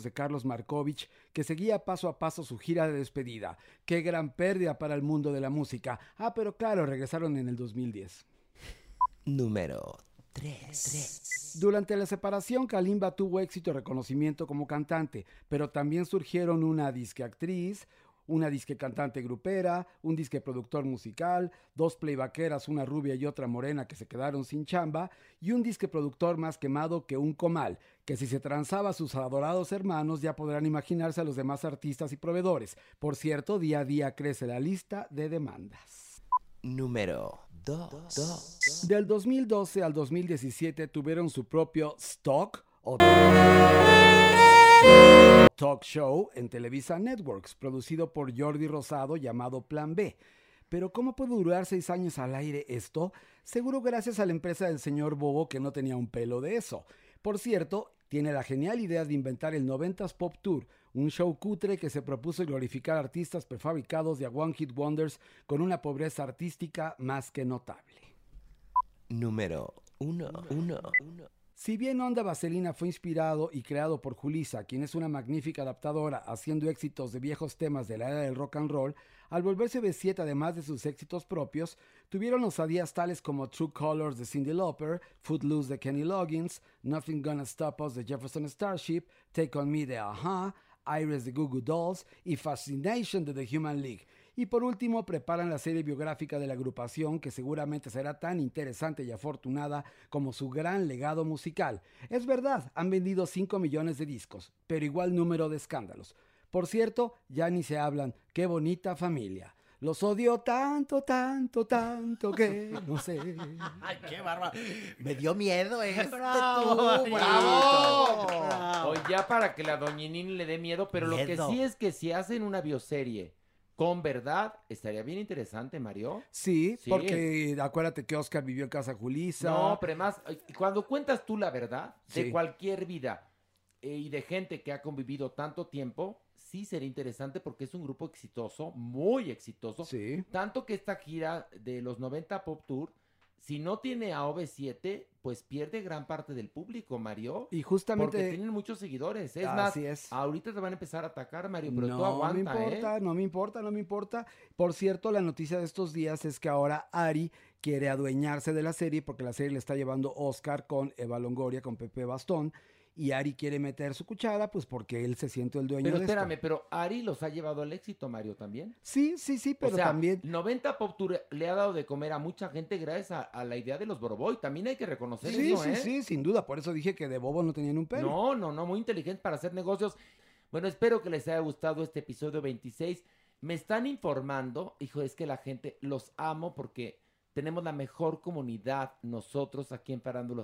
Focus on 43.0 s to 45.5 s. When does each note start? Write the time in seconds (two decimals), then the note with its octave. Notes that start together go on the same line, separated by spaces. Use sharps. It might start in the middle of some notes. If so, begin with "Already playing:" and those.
Already playing: F#2 D#3 F#3 F4
43.32 F#4
43.83 A4
44.34 A#4
44.84 D#2 D#3 F#3 C5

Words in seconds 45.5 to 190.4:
talk show en Televisa Networks, producido por Jordi Rosado llamado Plan B. Pero ¿cómo puede durar seis años al aire esto? Seguro gracias a la empresa del señor Bobo que no tenía un pelo de eso. Por cierto, tiene la genial idea de inventar el 90s Pop Tour, un show cutre que se propuso glorificar artistas prefabricados de a One Hit Wonders con una pobreza artística más que notable. Número 1. Uno. Si bien Onda Vaselina fue inspirado y creado por Julissa, quien es una magnífica adaptadora haciendo éxitos de viejos temas de la era del rock and roll, al volverse B7 además de sus éxitos propios, tuvieron osadías tales como True Colors de Cindy Lauper, Footloose de Kenny Loggins, Nothing Gonna Stop Us de Jefferson Starship, Take On Me de Aha, Iris de Goo Goo Dolls y Fascination de The Human League. Y por último, preparan la serie biográfica de la agrupación que seguramente será tan interesante y afortunada como su gran legado musical. Es verdad, han vendido 5 millones de discos, pero igual número de escándalos. Por cierto, ya ni se hablan, qué bonita familia. Los odio tanto, tanto, tanto que no sé. Ay, qué bárbaro. Me dio miedo este ¡Bravo! tú, ¡Bravo! Bravo. O ya para que la doñinini le dé miedo, pero lo que sí es que si hacen una bioserie con verdad, estaría bien interesante, Mario. Sí, porque acuérdate que Oscar vivió en casa Julissa. No, pero eh, cuando cuentas tú la verdad de Sí. cualquier vida eh, y de gente que ha convivido tanto tiempo, sí sería interesante porque es un grupo exitoso, muy exitoso. Sí. Tanto que esta gira de los 90 Pop Tour, si no tiene a OV7, pues pierde gran parte del público, Mario. Y justamente- Porque tienen muchos seguidores. Es Así más, es. ahorita te van a empezar a atacar, Mario, pero tú no aguanta, me importa, ¿eh? no me importa, no me importa. Por cierto, la noticia de estos días es que ahora Ari quiere adueñarse de la serie porque la serie le está llevando Oscar con Eva Longoria, con Pepe Bastón. Y Ari quiere meter su cuchara, pues porque él se siente el dueño Pero de esto. espérame, pero Ari los ha llevado al éxito, Mario, también. Sí, sí, sí, pero o sea, también. 90 Pop Tour le ha dado de comer a mucha gente gracias a, a la idea de los Boroboy. También hay que reconocer Sí, eso, sí, ¿eh? sí, sin duda. Por eso dije que de bobo no tenían un pelo. No, no, no, muy inteligente para hacer negocios. Bueno, espero que les haya gustado este episodio 26. Me están informando, hijo, es que la gente los amo porque tenemos la mejor comunidad nosotros aquí en Farándula